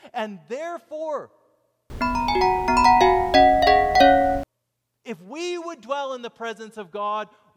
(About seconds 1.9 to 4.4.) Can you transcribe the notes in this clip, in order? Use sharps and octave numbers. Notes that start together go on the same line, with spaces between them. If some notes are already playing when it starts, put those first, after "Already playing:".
B3 B5
A#5
G#5
F#4
F#5 A#5
B3 A#5
B5
F#5 A#5
F#4 F5 G#5
C#4 D#5 F#5
F5
G#4 D#5 F#5
F#5
C#4 C#5 F5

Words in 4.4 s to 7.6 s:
if we would dwell in the presence of God,